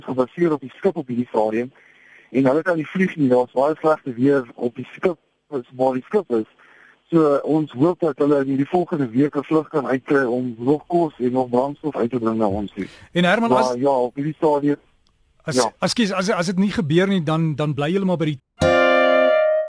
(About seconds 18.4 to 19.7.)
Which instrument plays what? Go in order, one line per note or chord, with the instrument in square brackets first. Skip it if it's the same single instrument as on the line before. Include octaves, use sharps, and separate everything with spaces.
[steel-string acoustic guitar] C4 F4 [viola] D5 F5 [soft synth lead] D#5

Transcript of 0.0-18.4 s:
gebaseer op die skip op hierdie stadium en hulle kan nie vlieg nie, daar's baie slegte weer op die skip, wat waar die skip is. So ons hoop dat hulle in die volgende week 'n vlug kan uitkry om nog kos en nog brandstof uit te bring na ons toe. En Herman, maar, as ja, op hierdie stadium As ja. as kies, as as dit nie gebeur nie dan dan bly julle maar by die